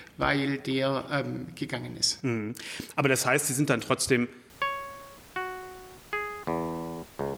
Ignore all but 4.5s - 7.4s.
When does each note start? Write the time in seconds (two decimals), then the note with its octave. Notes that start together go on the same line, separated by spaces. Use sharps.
4.62 C#5
5.36 F#4
6.13 G#4
6.47 E2
7.19 C#2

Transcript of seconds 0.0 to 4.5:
weil der ähm, gegangen ist. Mhm. Aber das heißt, Sie sind dann trotzdem